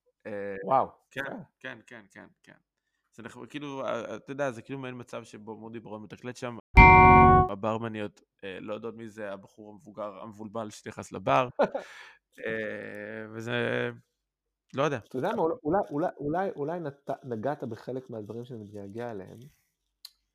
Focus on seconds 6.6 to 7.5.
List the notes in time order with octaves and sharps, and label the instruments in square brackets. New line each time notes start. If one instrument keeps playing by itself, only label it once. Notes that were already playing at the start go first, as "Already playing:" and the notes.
[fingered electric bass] F#1 D#2 [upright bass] A#3 C#4 [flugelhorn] F#4 [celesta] A#5 C7 D7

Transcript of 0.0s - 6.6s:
אה, וואו. כן, כן, כן, כן, כן. זה נחמד, כאילו, אה, אתה יודע, זה כאילו מעין מצב שבו מודי ברון מתקלט שם,